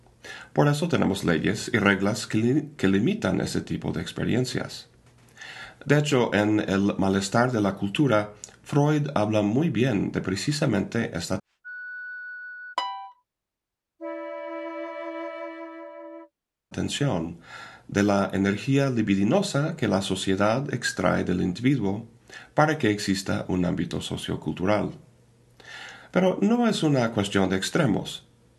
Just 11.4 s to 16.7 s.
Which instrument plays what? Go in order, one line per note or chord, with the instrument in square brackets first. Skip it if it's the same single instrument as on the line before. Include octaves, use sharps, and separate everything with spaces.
[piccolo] F#6
[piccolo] G5 [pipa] B5
[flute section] E4 D5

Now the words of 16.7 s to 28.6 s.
tensión, de la energía libidinosa que la sociedad extrae del individuo para que exista un ámbito sociocultural. Pero no es una cuestión de extremos.